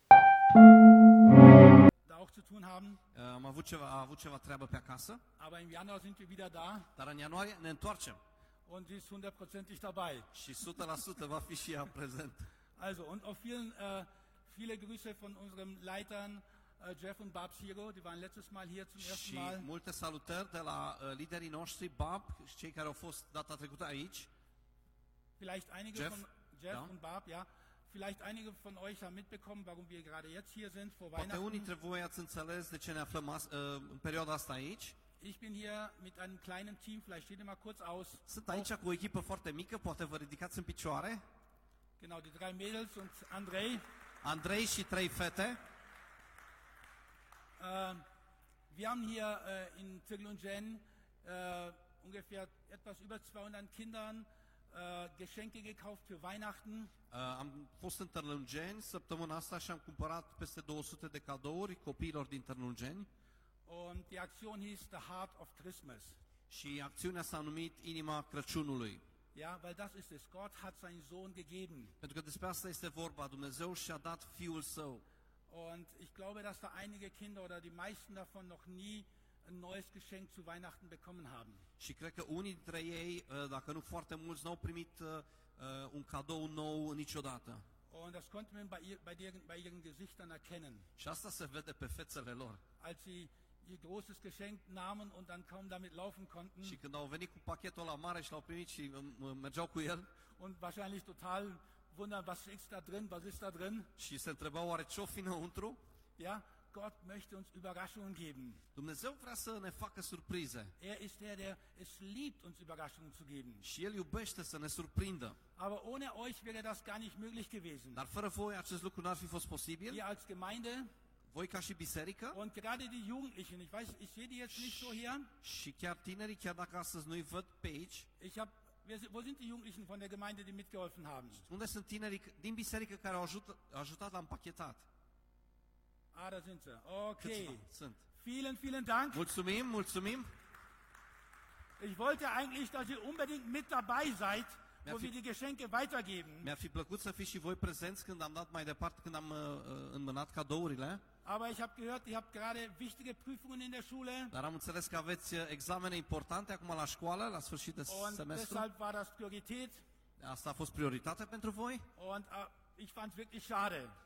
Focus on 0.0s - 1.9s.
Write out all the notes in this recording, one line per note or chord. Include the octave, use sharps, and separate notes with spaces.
G5
A3 F5
G2 C3 C#4